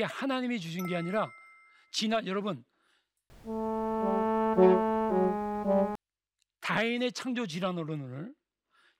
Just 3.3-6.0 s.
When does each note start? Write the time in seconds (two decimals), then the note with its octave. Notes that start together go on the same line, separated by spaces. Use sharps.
3.47 A3
4.01 G3
4.56 F#3 A3
5.10 F#3 G#3
5.65 G3 G#3